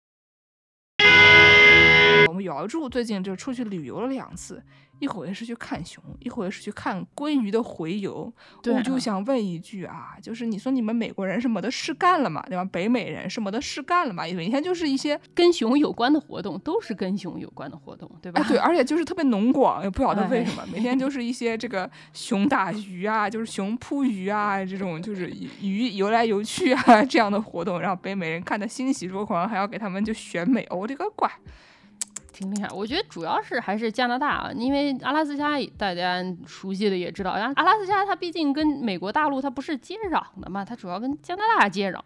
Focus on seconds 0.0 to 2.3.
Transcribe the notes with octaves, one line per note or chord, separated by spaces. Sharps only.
G#4 B4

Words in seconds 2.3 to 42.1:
我们姚柱最近就出去旅游了两次，一会儿是去看熊，一会儿是去看鲑鱼的洄游。对我就啊想问一句啊，就是你说你们美国人是没得事干了嘛，对吧？北美人是没得事干了嘛？每天就是一些跟熊有关的活动都是跟熊有关的活动，对吧？哎，对， 而且就是特别浓广，也不晓得为哎什么，每天就是一些这个熊打鱼啊，就是熊扑鱼啊，这种就是鱼游来游去啊这样的活动，让北美人看得欣喜若狂，还要给他们就选美，我的个乖！挺厉害。我觉得主要是还是加拿大啊，因为阿拉斯加大家熟悉的也知道，阿拉斯加它毕竟跟美国大陆它不是接壤的嘛，它主要跟加拿大接壤。